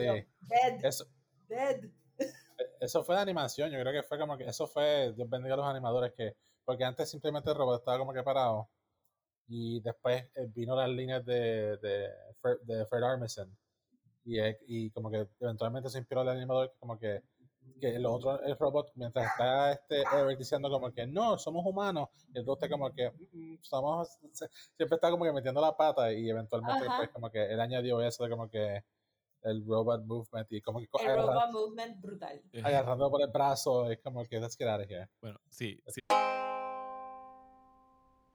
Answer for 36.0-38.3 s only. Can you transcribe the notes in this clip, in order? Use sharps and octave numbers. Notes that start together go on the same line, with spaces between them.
G#3 C4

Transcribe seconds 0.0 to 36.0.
dead. Eso. Dead. Eso fue de animación, yo creo que fue como que eso fue, Dios bendiga a los animadores que porque antes simplemente el robot estaba como que parado. Y después eh, vino las líneas de, de, de Fred Armisen. Y, y como que eventualmente se inspiró el animador como que, que el otro, el robot, mientras está este Eric diciendo como que no, somos humanos, el robot está como que mm, mm, somos, siempre está como que metiendo la pata y eventualmente pues, como que él añadió eso de como que el robot movement y como que el robot movement brutal. Agarrando por el brazo es como que let's get out of here bueno sí si